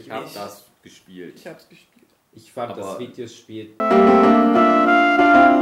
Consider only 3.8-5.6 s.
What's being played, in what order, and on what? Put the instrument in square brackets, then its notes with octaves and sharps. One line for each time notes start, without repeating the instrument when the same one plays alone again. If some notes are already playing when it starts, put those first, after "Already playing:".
Already playing: [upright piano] A3 C4 [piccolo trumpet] E5
[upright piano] G3 A#3
A3 C4
A#3 D4
[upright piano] D4 F4 [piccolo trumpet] E5
[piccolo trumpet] F5
[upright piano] D4 F4 [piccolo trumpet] F5
[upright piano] C4 E4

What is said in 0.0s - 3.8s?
Ich habe das gespielt. Ich habe es gespielt. Ich fand Aber- das Videospiel.